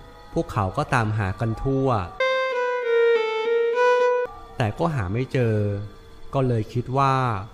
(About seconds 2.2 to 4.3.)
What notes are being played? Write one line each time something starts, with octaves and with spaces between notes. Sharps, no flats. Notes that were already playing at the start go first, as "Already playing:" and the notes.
Already playing: C5
B4
A#4
A4
A#4
B4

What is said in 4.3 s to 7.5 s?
แต่ก็หาไม่เจอก็เลยคิดว่า